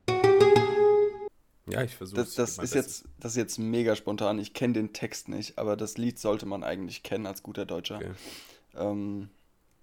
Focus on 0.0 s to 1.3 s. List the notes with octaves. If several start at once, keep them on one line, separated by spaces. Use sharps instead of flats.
F#4
G4
G#4
G#4